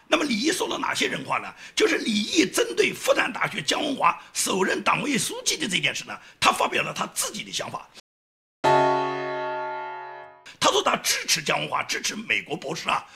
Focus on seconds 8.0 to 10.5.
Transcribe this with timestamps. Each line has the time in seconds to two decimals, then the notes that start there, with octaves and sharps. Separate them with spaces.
8.64 C#3 F#4 D#5 E5 A5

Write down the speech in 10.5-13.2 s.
他说他支持姜文华，支持美国博士啊。